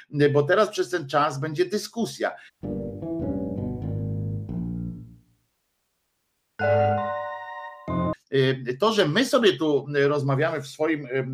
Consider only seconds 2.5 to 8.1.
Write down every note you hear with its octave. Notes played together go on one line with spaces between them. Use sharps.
G1 G2 A#2
E3
F1 A#1 G2 C#4
G1 B2
G#1 A#2
A#1
G#2 A4 D5 F#5 F6 F#6
A#5 C6
F2 C3 D#4 D#5 C6